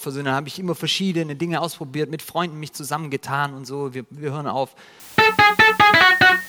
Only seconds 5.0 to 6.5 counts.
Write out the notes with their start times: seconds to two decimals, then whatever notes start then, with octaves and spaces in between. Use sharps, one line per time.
5.19 A4
5.39 G#4
5.60 A4
5.80 G#4
5.94 E4
6.01 F#4
6.22 F#4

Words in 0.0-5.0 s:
versucht, dann habe ich immer verschiedene Dinge ausprobiert, mit Freunden mich zusammengetan und so, wir, wir hören auf.